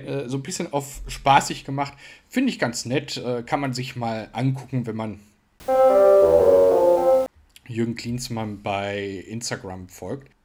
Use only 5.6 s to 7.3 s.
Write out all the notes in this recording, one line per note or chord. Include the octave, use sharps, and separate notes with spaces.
C4
G3
E2
F#2
F3
C4